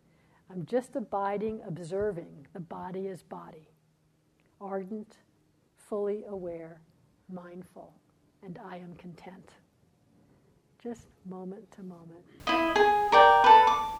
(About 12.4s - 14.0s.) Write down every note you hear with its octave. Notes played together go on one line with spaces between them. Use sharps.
E4 D#5
G#4
A#4 D5 G5
A4 B4
D6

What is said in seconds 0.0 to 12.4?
I'm just abiding, observing the body as body, ardent, fully aware, mindful, and I am content. Just moment to moment